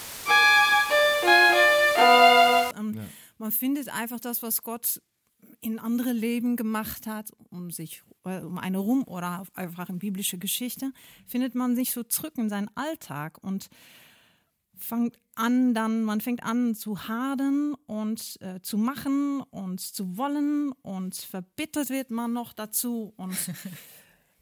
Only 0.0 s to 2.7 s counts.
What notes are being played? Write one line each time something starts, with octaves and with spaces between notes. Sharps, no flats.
G#5 D6
D5
F4 G#5
D5
B3 F5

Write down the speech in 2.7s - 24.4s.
Ähm, ja. Man findet einfach das, was Gott in andere Leben gemacht hat, um sich äh, um eine rum oder einfach in biblische Geschichte, findet man sich so zurück in seinen Alltag und fängt an, dann man fängt an zu hadern und äh, zu machen und zu wollen und verbittert wird man noch dazu und